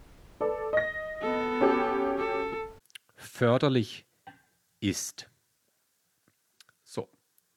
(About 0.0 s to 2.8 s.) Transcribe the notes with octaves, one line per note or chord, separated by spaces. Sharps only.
A4 B4 D5
D#5 A#6
B3 A4
C#4 F#4 G4
A4